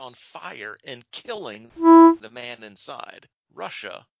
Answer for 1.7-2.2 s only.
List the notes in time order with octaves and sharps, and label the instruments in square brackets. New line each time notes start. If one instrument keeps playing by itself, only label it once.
[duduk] E4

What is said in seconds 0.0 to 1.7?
on fire and killing